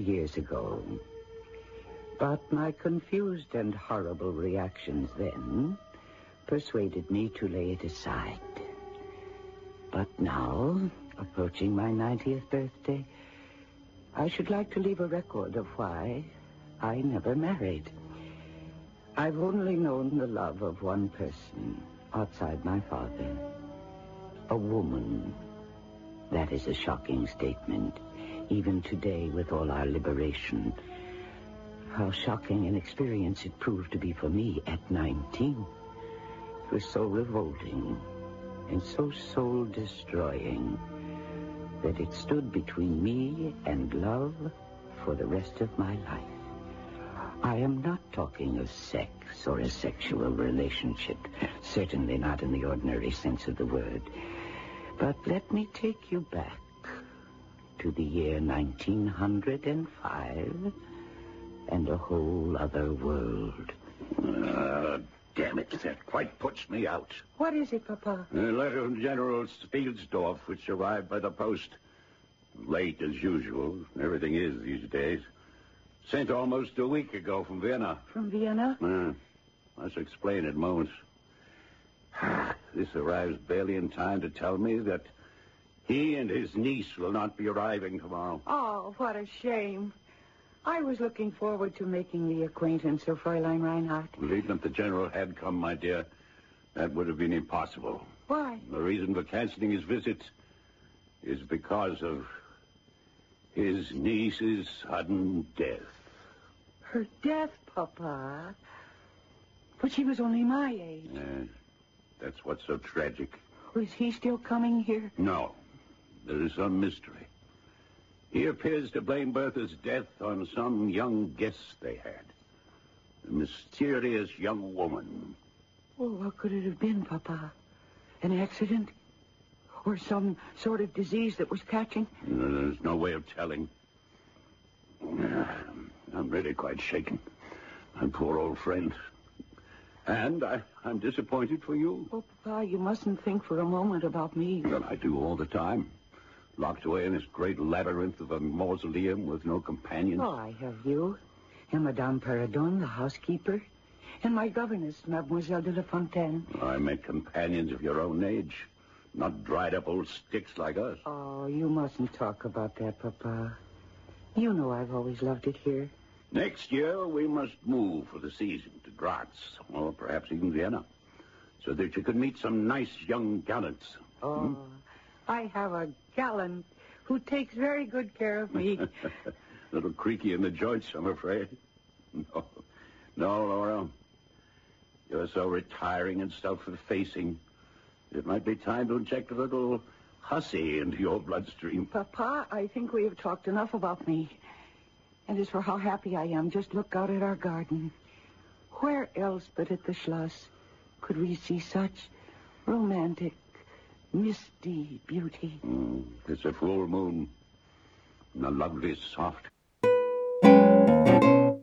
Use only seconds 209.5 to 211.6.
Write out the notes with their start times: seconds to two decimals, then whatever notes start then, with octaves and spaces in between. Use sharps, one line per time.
209.83 B4
210.42 F#2 F#3 G#3 C#4 B4 G5
210.87 D#2
211.05 F2 B2 F3 G3 C#4
211.22 B2 C#4 C5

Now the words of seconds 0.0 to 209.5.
years ago. But my confused and horrible reactions then persuaded me to lay it aside. But now, approaching my 90th birthday, I should like to leave a record of why I never married. I've only known the love of one person outside my father. A woman. That is a shocking statement, even today with all our liberation. How shocking an experience it proved to be for me at 19. It was so revolting and so soul-destroying that it stood between me and love for the rest of my life. I am not talking of sex or a sexual relationship, certainly not in the ordinary sense of the word. But let me take you back to the year 1905 and a whole other world. Uh, damn it, that quite puts me out. What is it, Papa? A letter from General Spielsdorf, which arrived by the post. Late as usual. Everything is these days. Sent almost a week ago from Vienna. From Vienna? Uh, must explain at moments. This arrives barely in time to tell me that he and his niece will not be arriving tomorrow. Oh, what a shame. I was looking forward to making the acquaintance of Fräulein Reinhardt. Even if the general had come, my dear, that would have been impossible. Why? The reason for canceling his visit is because of his niece's sudden death. Her death, Papa. But she was only my age. Yes, that's what's so tragic. Is he still coming here? No, there is some mystery. He appears to blame Bertha's death on some young guest they had. A mysterious young woman. Well, what could it have been, Papa? An accident? Or some sort of disease that was catching? There's no way of telling. I'm really quite shaken. My poor old friend. And I, I'm disappointed for you. Oh, Papa, you mustn't think for a moment about me. Well, I do all the time. Locked away in this great labyrinth of a mausoleum with no companions. Oh, I have you. And Madame Peridon, the housekeeper. And my governess, Mademoiselle de la Fontaine. I make companions of your own age. Not dried up old sticks like us. Oh, you mustn't talk about that, Papa. You know I've always loved it here. Next year, we must move for the season to Graz, or perhaps even Vienna, so that you could meet some nice young gallants. Oh, Hmm? I have a gallant who takes very good care of me. Little creaky in the joints, I'm afraid. No, no, Laura. You're so retiring and self-effacing. It might be time to inject a little hussy into your bloodstream. Papa, I think we have talked enough about me. And as for how happy I am, just look out at our garden. Where else but at the Schloss could we see such romantic, misty beauty? Mm, it's a full moon. And a lovely, soft,